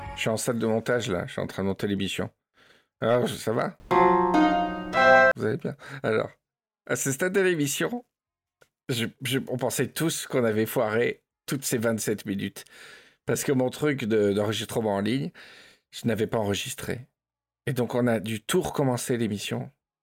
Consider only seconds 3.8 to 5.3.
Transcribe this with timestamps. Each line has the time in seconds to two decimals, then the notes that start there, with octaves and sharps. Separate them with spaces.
3.91 F3 F#3
4.34 D#4 F5
4.93 B2 C5 E5 G5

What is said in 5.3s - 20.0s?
Vous allez bien? Alors, à ce stade de l'émission, on pensait tous qu'on avait foiré toutes ces 27 minutes. Parce que mon truc de- d'enregistrement en ligne, je n'avais pas enregistré. Et donc on a dû tout recommencer l'émission.